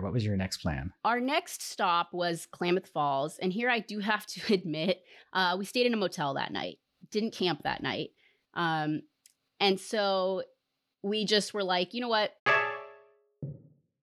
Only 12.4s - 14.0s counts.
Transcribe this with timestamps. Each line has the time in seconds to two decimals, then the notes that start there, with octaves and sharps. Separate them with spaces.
12.46 G#4 C#5 D5 E5 A5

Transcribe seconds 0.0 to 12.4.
What was your next plan? Our next stop was Klamath Falls. And here I do have to admit, uh, we stayed in a motel that night, didn't camp that night. Um, and so we just were like, you know what?